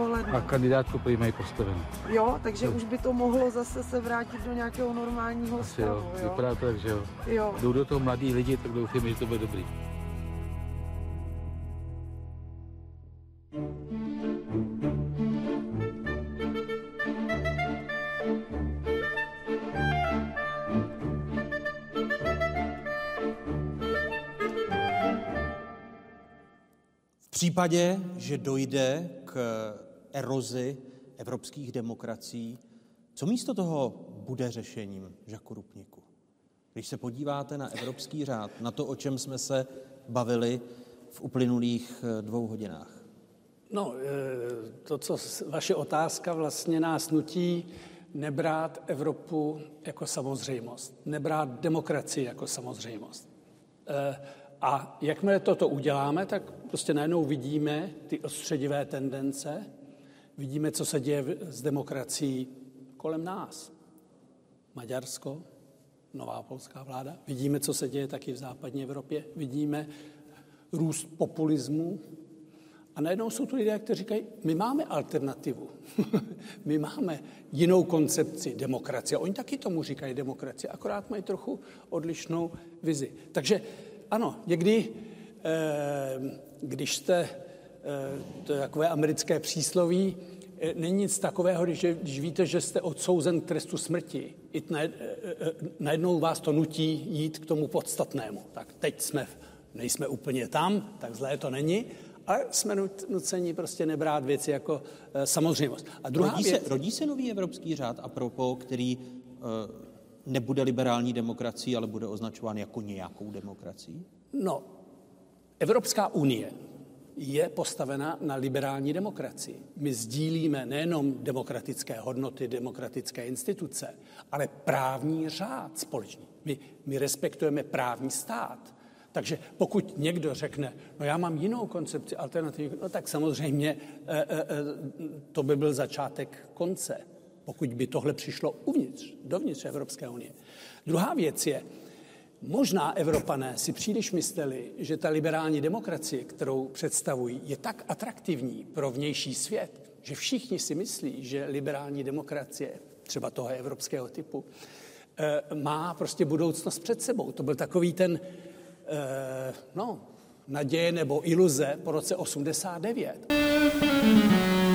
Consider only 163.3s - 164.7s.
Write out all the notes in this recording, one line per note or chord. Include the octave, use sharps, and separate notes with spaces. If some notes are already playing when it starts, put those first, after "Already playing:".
Already playing: D4
D4
C#4
A3
G#3
F#3